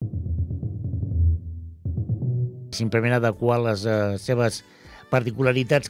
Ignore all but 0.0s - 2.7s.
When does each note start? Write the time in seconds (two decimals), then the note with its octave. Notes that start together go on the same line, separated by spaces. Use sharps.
0.02 G#2
0.13 F2
0.26 E2
0.38 F2
0.50 F#2
0.63 G#2
0.84 F#2
0.93 F2
1.02 F#2
1.11 E2
1.85 F2
1.97 G#2
2.09 A2
2.22 B2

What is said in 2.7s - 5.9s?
simplement adequar les uh, seves particularitats,